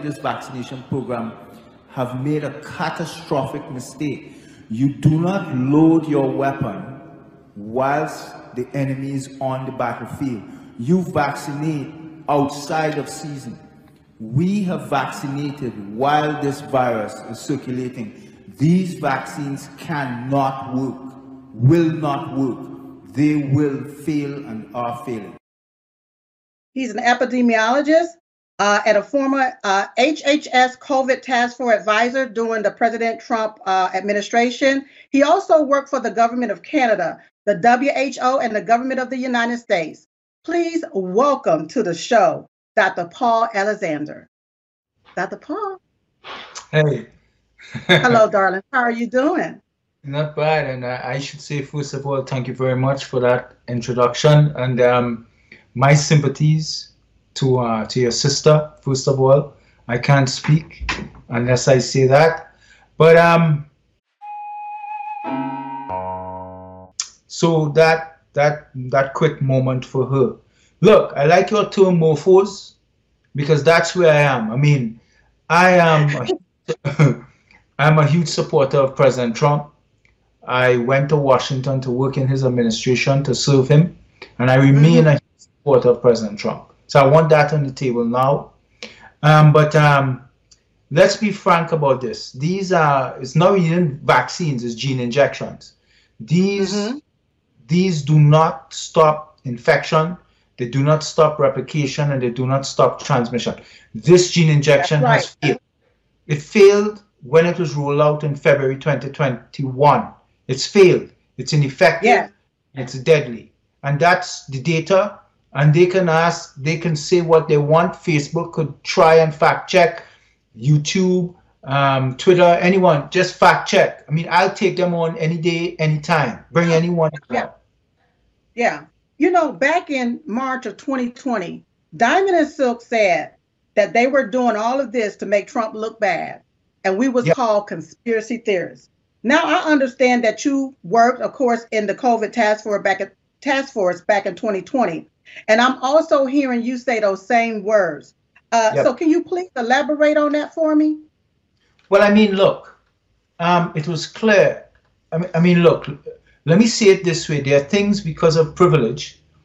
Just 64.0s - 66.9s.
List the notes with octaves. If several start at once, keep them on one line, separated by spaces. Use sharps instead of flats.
G#5
C#3 C4 E4 A#5
F#2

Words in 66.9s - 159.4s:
so that that that quick moment for her. Look, I like your term morphos because that's where I am. I mean, I am a, I'm a huge supporter of President Trump. I went to Washington to work in his administration to serve him, and I remain mm-hmm. a supporter of President Trump. So I want that on the table now. Um, but um, let's be frank about this. These are it's not even vaccines; it's gene injections. These mm-hmm. these do not stop infection. They do not stop replication, and they do not stop transmission. This gene injection right. has failed. It failed when it was rolled out in February 2021. It's failed. It's ineffective. Yeah. It's deadly. And that's the data and they can ask, they can say what they want. Facebook could try and fact check. YouTube, um, Twitter, anyone, just fact check. I mean, I'll take them on any day, anytime. Bring anyone. Yeah. Yeah. You know, back in March of 2020, Diamond and Silk said that they were doing all of this to make Trump look bad. And we was yep. called conspiracy theorists. Now I understand that you worked, of course, in the COVID task force back at task force back in 2020. And I'm also hearing you say those same words. Uh, yep. So can you please elaborate on that for me? Well, I mean, look, um, it was clear. I mean, I mean, look, let me see it this way. There are things because of privilege,